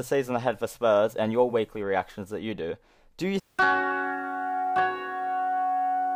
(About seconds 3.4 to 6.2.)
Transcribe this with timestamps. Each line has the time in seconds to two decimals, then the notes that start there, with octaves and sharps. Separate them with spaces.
3.59 C#4 F#4
4.76 F#4 C#5